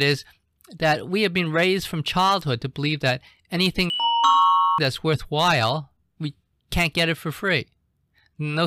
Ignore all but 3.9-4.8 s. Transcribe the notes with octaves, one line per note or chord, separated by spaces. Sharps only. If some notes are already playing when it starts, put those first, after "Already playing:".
Already playing: F#7
A#5
C#6 E6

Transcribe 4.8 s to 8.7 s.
that's worthwhile, we can't get it for free. No